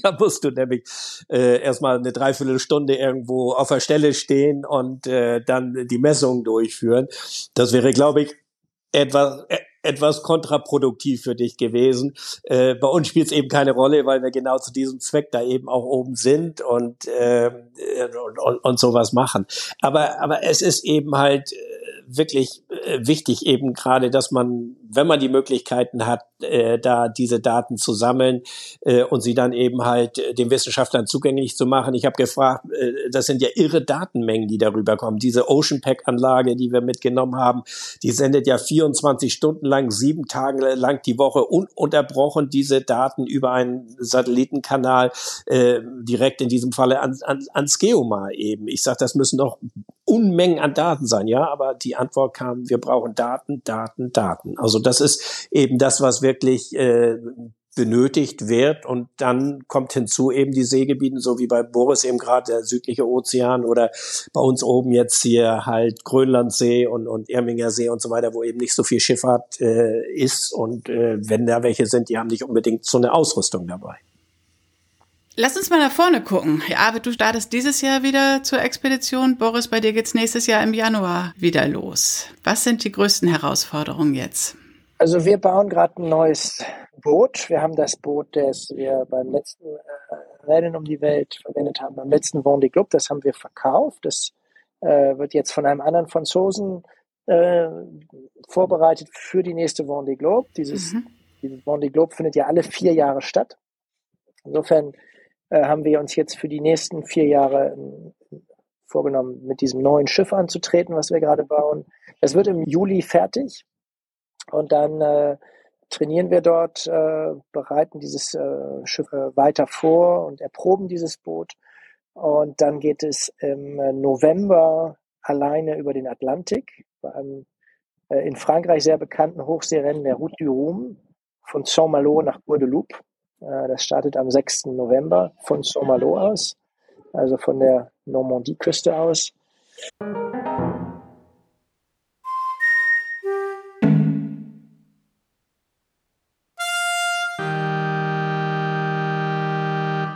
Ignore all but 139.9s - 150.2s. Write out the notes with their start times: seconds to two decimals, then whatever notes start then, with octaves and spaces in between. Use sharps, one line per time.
140.01 G#3 D5
140.15 A#4
140.33 B3 C4
140.45 C4 G#4 D#5 E5 A#5
140.58 F2 B2 E3
142.25 C6
142.61 A#6
143.23 G4
143.82 D#3 G#3 A3 B3 C#4
146.60 F5
147.39 D#3 G3 G4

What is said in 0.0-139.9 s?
da musst du nämlich äh, erstmal eine Dreiviertelstunde irgendwo auf der Stelle stehen und äh, dann die Messungen durchführen. Das wäre, glaube ich, etwas, äh, etwas kontraproduktiv für dich gewesen. Äh, bei uns spielt es eben keine Rolle, weil wir genau zu diesem Zweck da eben auch oben sind und, äh, und, und, und sowas machen. Aber, aber es ist eben halt äh, wirklich äh, wichtig eben gerade, dass man, wenn man die Möglichkeiten hat, äh, da diese Daten zu sammeln äh, und sie dann eben halt äh, den Wissenschaftlern zugänglich zu machen. Ich habe gefragt, äh, das sind ja irre Datenmengen, die darüber kommen. Diese Ocean Pack Anlage, die wir mitgenommen haben, die sendet ja 24 Stunden lang, sieben Tage lang die Woche ununterbrochen diese Daten über einen Satellitenkanal äh, direkt in diesem Falle an, an, ans Geomar eben. Ich sage, das müssen doch Unmengen an Daten sein, ja, aber die Antwort kam, wir brauchen Daten, Daten, Daten. Also das ist eben das, was wirklich äh, benötigt wird und dann kommt hinzu eben die Seegebiete, so wie bei Boris eben gerade der südliche Ozean oder bei uns oben jetzt hier halt Grönlandsee und, und Erminger See und so weiter, wo eben nicht so viel Schifffahrt äh, ist und äh, wenn da welche sind, die haben nicht unbedingt so eine Ausrüstung dabei. Lass uns mal nach vorne gucken. Ja, Arvid, du startest dieses Jahr wieder zur Expedition. Boris, bei dir geht's nächstes Jahr im Januar wieder los. Was sind die größten Herausforderungen jetzt? Also wir bauen gerade ein neues Boot. Wir haben das Boot, das wir beim letzten äh, Rennen um die Welt verwendet haben, beim letzten Vendée Globe, das haben wir verkauft. Das äh, wird jetzt von einem anderen Franzosen äh, vorbereitet für die nächste Vendée Globe. Dieses, mhm. dieses Vendée Globe findet ja alle vier Jahre statt. Insofern äh, haben wir uns jetzt für die nächsten vier Jahre äh, vorgenommen, mit diesem neuen Schiff anzutreten, was wir gerade bauen. Es wird im Juli fertig und dann äh, trainieren wir dort, äh, bereiten dieses äh, Schiff äh, weiter vor und erproben dieses Boot. Und dann geht es im November alleine über den Atlantik bei einem äh, in Frankreich sehr bekannten Hochseerennen der Route du Rhum von Saint-Malo nach Guadeloupe. Äh, das startet am 6. November von Saint-Malo aus, also von der Normandie-Küste aus.